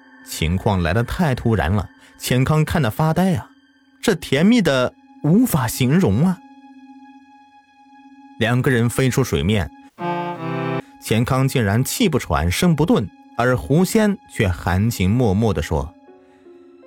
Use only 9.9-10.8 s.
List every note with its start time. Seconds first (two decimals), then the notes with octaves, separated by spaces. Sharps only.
10.00 D3 F3
10.39 C3 E3